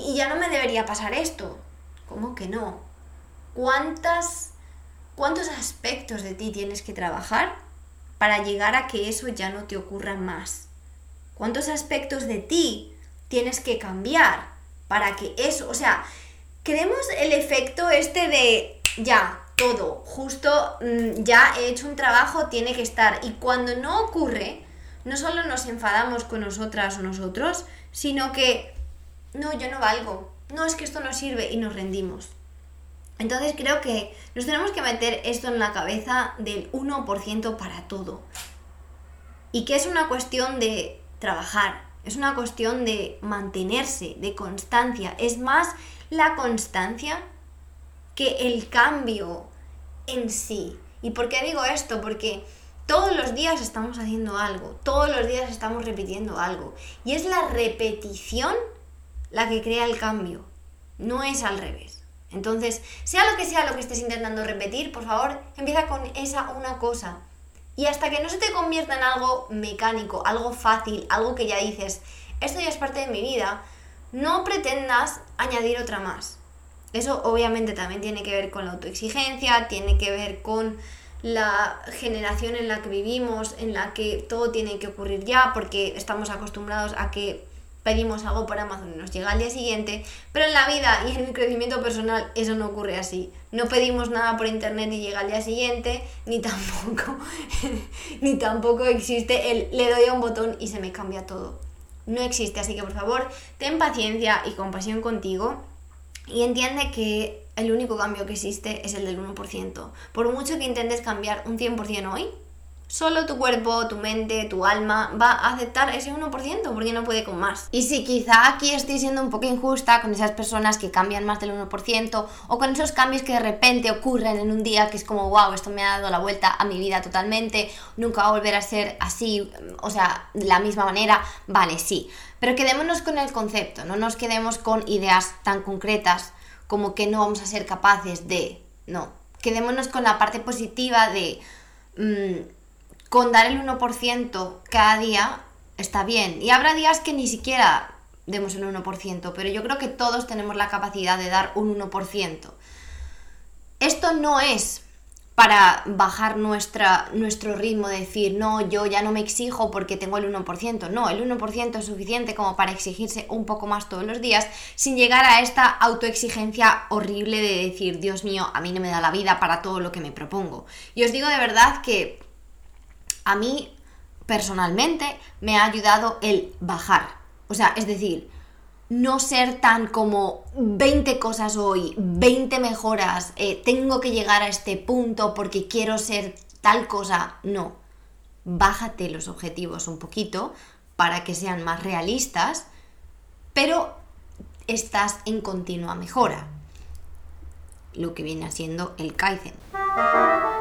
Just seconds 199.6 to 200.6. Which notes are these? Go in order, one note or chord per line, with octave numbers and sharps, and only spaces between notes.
G4
A#3 D#5 F5
E4 F#4 G4 D#5
E5
A4